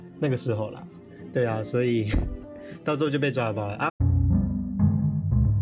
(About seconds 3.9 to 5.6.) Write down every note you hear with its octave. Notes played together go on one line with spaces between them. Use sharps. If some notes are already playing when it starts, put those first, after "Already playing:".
B1 F2 B2 C#4
F3 G3 B3
G2 D3 D#3 G#3
C#2 A#2 G#3
G#2